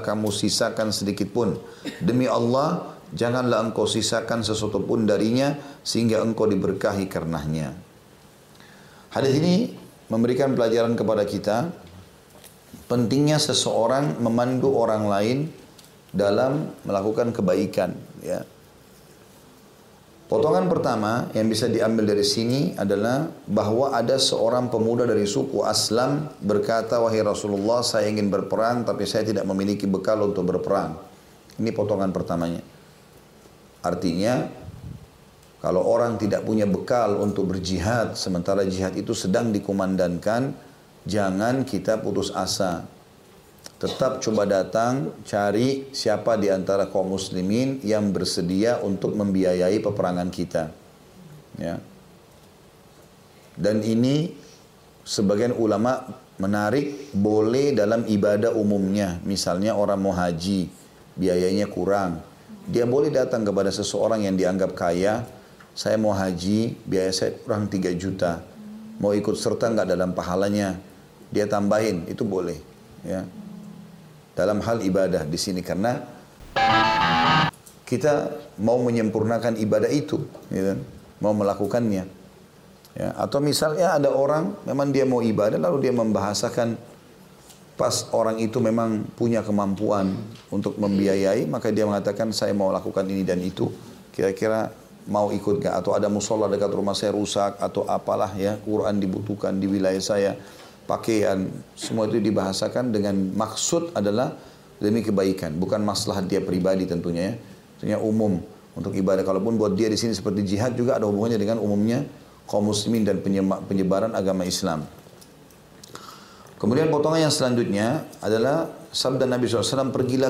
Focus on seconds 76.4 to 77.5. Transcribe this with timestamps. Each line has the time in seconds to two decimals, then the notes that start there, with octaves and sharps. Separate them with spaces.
76.57 C#5 G5
76.70 A2 E4
76.83 E3 A5
77.01 E2
77.25 F#2 D#3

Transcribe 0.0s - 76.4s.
kamu sisakan sedikit pun. Demi Allah, janganlah engkau sisakan sesuatu pun darinya sehingga engkau diberkahi karenanya. Hadis ini memberikan pelajaran kepada kita pentingnya seseorang memandu orang lain dalam melakukan kebaikan ya. Potongan pertama yang bisa diambil dari sini adalah bahwa ada seorang pemuda dari suku Aslam berkata, "Wahai Rasulullah, saya ingin berperang tapi saya tidak memiliki bekal untuk berperang." Ini potongan pertamanya. Artinya kalau orang tidak punya bekal untuk berjihad, sementara jihad itu sedang dikumandangkan, jangan kita putus asa. Tetap coba datang, cari siapa di antara kaum muslimin yang bersedia untuk membiayai peperangan kita. Ya. Dan ini sebagian ulama menarik boleh dalam ibadah umumnya. Misalnya orang mau haji, biayanya kurang. Dia boleh datang kepada seseorang yang dianggap kaya, saya mau haji, biaya saya kurang 3 juta. Mau ikut serta nggak dalam pahalanya, dia tambahin, itu boleh. Ya. Dalam hal ibadah di sini karena